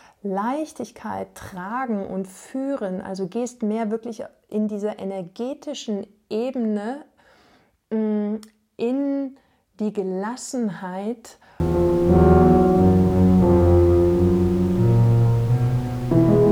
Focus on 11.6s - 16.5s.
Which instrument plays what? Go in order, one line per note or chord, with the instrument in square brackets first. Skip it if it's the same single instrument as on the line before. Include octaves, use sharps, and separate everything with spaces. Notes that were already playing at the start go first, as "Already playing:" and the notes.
Already playing: [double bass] E2 [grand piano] F3
[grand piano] F3
[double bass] E2 [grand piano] F#3
[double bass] F#2
F#2
[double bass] F2 [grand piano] F3
[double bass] F#2
A#2
B2
[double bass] B2 [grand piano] E3
[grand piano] G#3